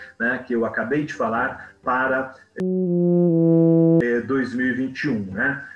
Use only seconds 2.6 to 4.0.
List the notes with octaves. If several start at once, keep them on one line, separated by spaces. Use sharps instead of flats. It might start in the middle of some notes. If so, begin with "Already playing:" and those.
Already playing: F#3
F3
E3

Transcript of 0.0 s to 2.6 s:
né, que eu acabei de falar para